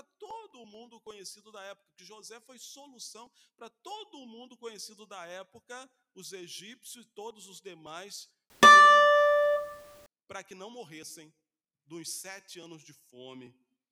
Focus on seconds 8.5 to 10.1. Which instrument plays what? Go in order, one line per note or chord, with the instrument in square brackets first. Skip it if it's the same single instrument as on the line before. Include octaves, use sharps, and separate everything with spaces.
[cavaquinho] D5